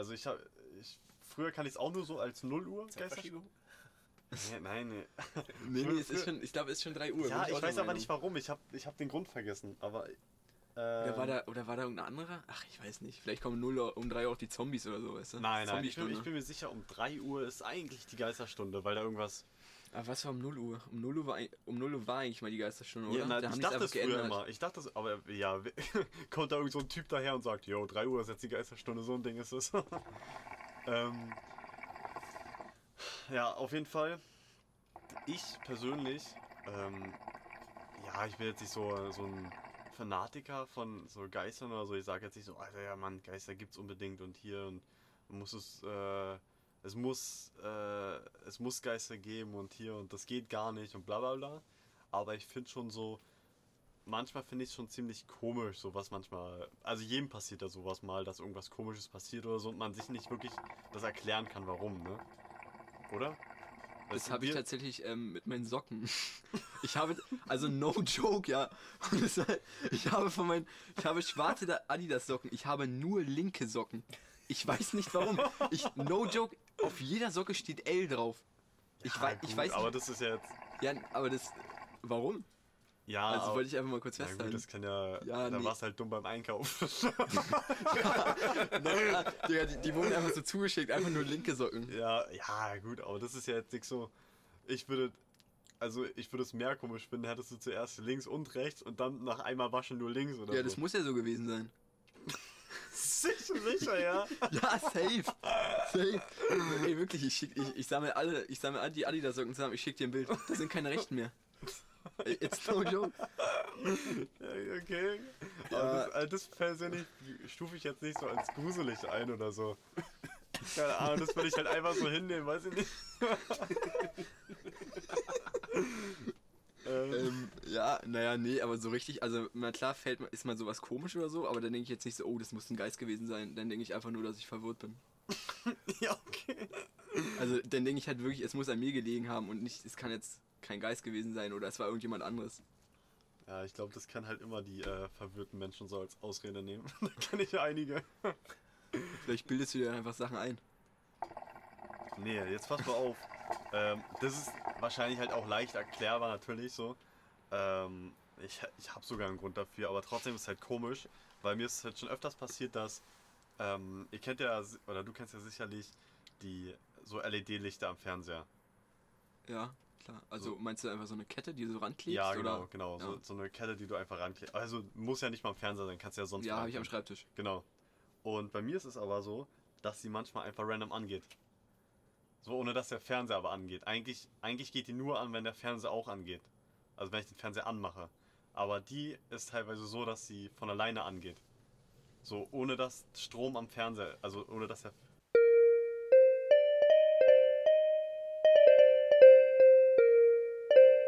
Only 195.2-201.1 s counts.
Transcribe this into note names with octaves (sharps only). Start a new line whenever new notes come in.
A#4
C5
D5
D5
D#5
C5
D5
D#5
D#5
D5
C5
D5
D5
C5
C5
A#4
D5
C5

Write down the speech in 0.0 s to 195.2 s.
Also ich habe, ich, früher kann ich es auch nur so als 0 Uhr Geisterstunde. Nee, nein, nee. Nee, nee, es ist schon, ich glaube, es ist schon 3 Uhr. ja, ich auch weiß aber nicht warum. Ich habe ich hab den Grund vergessen. Aber. Oder war, da, oder war da irgendein anderer? Ach, ich weiß nicht. Vielleicht kommen 0 Uhr, um 3 Uhr auch die Zombies oder so, weißt du? Nein, nein, ich bin, ich bin mir sicher, um 3 Uhr ist eigentlich die Geisterstunde, weil da irgendwas. Aber was war um 0 Uhr? Um 0 Uhr war, um 0 Uhr war eigentlich mal die Geisterstunde, oder? Ja, na, Da haben ich dachte es früher geändert. immer. Ich dachte es, aber ja, kommt da irgend so ein Typ daher und sagt, yo, 3 Uhr ist jetzt die Geisterstunde, so ein Ding ist es. ähm, ja, auf jeden Fall. Ich persönlich, ähm, ja, ich bin jetzt nicht so, so ein Fanatiker von so Geistern oder so. Ich sage jetzt nicht so, Alter, ja, Mann, Geister gibt's unbedingt und hier und man muss es, äh, es muss, äh, es muss Geister geben und hier und das geht gar nicht und bla bla bla. Aber ich finde schon so, manchmal finde ich es schon ziemlich komisch, sowas manchmal. Also jedem passiert da sowas mal, dass irgendwas komisches passiert oder so und man sich nicht wirklich das erklären kann, warum, ne? Oder? Das du, habe ich tatsächlich ähm, mit meinen Socken. Ich habe, also no joke, ja. Ich habe von meinen, ich habe schwarze Da- Adidas-Socken. Ich habe nur linke Socken. Ich weiß nicht warum. Ich, no joke, auf jeder Socke steht L drauf. Ich, Ja, wei ich gut, weiß Aber nicht. das ist ja jetzt. Ja, aber das, warum? Ja, Also wollte ich einfach mal kurz na gut, festhalten. das kann ja. Ja, da nee. warst halt dumm beim Einkauf. Naja, Digga, die, die wurden einfach so zugeschickt, einfach nur linke Socken. ja, ja, gut, aber das ist ja jetzt nicht so. Ich würde. Also ich würde es mehr komisch finden, hättest du zuerst links und rechts und dann nach einmal waschen nur links oder Ja, so. das muss ja so gewesen sein. sicher, sicher, ja. Ja, safe. Safe. Ey, wirklich, ich, schick, ich, ich sammle alle, ich sammle all die Adidas-Socken zusammen, ich schick dir ein Bild. Da sind keine rechten mehr. It's no joke. Okay. Ja. Aber das, also das persönlich stufe ich jetzt nicht so als gruselig ein oder so. Keine Ahnung, das würde ich halt einfach so hinnehmen, weiß ich nicht. ähm, ja, naja, nee, aber so richtig, also na klar fällt, mir- ist mal sowas komisch oder so, aber dann denke ich jetzt nicht so, oh, das muss ein Geist gewesen sein. Dann denke ich einfach nur, dass ich verwirrt bin. ja, okay. Also dann denke ich halt wirklich, es muss an mir gelegen haben und nicht, es kann jetzt kein Geist gewesen sein oder es war irgendjemand anderes. Ja, ich glaube, das kann halt immer die äh, verwirrten Menschen so als Ausrede nehmen. da kenne ich ja einige. Vielleicht bildest du dir einfach Sachen ein. Nee, jetzt pass mal auf. Ähm, das ist wahrscheinlich halt auch leicht erklärbar, natürlich so. Ähm, ich ich habe sogar einen Grund dafür, aber trotzdem ist es halt komisch, weil mir ist halt schon öfters passiert, dass. Ähm, ihr kennt ja, oder du kennst ja sicherlich die so LED-Lichter am Fernseher. Ja, klar. Also So. meinst du einfach so eine Kette, die du so ranklebst? ja, genau, oder? genau. So, Ja. so eine Kette, die du einfach ranklebst. Also muss ja nicht mal am Fernseher sein, kannst ja sonst Ja, habe ich am. Schreibtisch. Genau. Und bei mir ist es aber so, dass sie manchmal einfach random angeht. So ohne dass der Fernseher aber angeht. Eigentlich, eigentlich geht die nur an, wenn der Fernseher auch angeht. Also wenn ich den Fernseher anmache. Aber die ist teilweise so, dass sie von alleine angeht. So ohne dass Strom am Fernseher, also ohne dass der